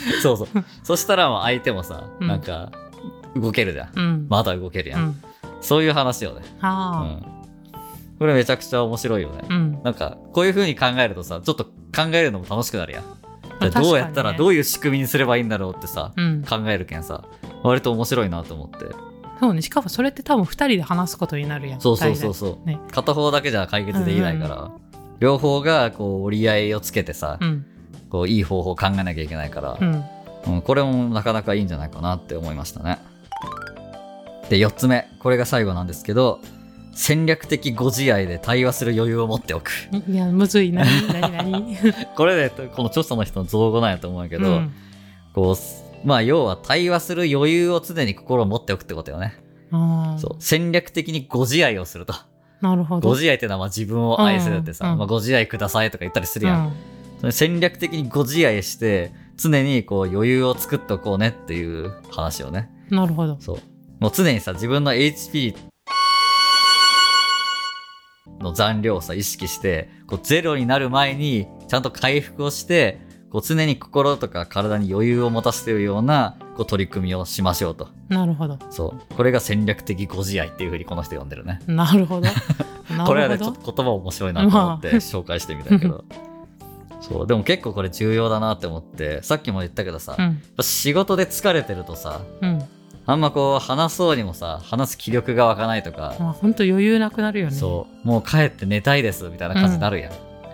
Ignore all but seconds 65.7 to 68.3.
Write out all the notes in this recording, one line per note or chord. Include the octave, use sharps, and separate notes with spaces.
C#6 F#6